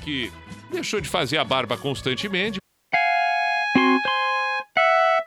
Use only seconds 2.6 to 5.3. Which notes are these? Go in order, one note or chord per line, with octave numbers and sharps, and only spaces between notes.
F5 F#5 G#5
C4 F#4 C6
C5 C6
E5 F#5